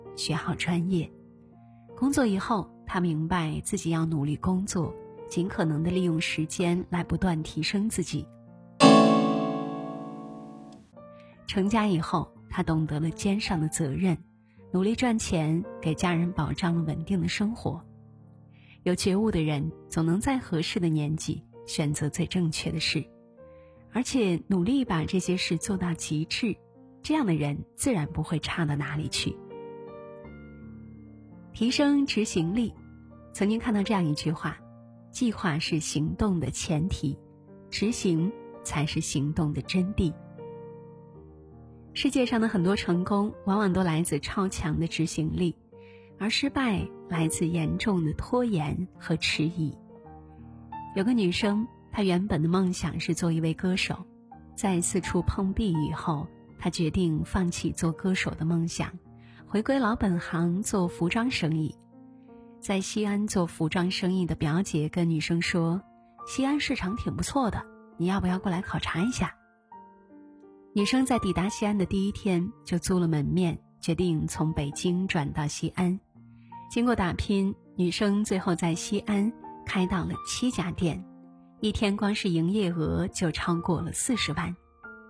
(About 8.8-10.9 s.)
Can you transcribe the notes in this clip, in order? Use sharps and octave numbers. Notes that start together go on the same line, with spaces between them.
D3 E3 A3 C4 C#4 D5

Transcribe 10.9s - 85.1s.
成家以后，他懂得了肩上的责任，努力赚钱，给家人保障了稳定的生活。有觉悟的人，总能在合适的年纪选择最正确的事，而且努力把这些事做到极致。这样的人自然不会差到哪里去。提升执行力，曾经看到这样一句话：计划是行动的前提，执行才是行动的真谛。世界上的很多成功，往往都来自超强的执行力，而失败来自严重的拖延和迟疑。有个女生，她原本的梦想是做一位歌手，在四处碰壁以后，她决定放弃做歌手的梦想，回归老本行做服装生意。在西安做服装生意的表姐跟女生说：“西安市场挺不错的，你要不要过来考察一下？”女生在抵达西安的第一天就租了门面，决定从北京转到西安。经过打拼，女生最后在西安开到了七家店，一天光是营业额就超过了四十万。